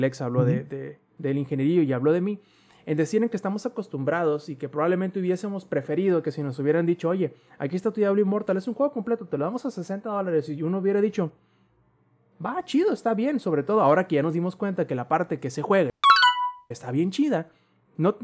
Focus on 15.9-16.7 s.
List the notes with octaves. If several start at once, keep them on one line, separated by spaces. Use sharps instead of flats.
C#6
E6
F#6
B5